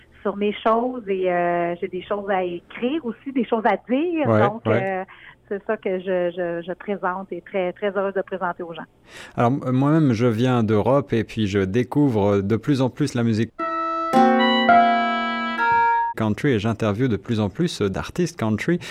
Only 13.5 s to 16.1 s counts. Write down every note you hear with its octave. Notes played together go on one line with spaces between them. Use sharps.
E4 E5
A#3 C4 F#4
B5
E4 F5
A#4 A#5 G#6